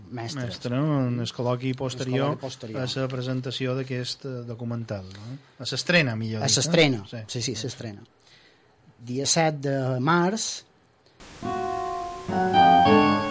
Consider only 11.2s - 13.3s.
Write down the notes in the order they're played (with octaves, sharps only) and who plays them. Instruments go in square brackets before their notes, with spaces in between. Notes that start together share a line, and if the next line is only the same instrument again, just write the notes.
[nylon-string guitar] F4 F#4
F#3 G3 F#5
[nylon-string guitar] F2 D#4 [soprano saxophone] G5
[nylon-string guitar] D3 G#3 D4 [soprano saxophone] C#5